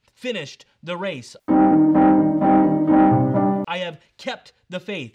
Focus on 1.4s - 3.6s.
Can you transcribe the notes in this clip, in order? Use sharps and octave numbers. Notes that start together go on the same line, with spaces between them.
G3 C4 D#4
D#3
G3 C4 D#4
D#3
G3 C4 D#4
D#3
G3 C4 D#4
C3
G3 D4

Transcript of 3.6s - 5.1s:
I have kept the faith.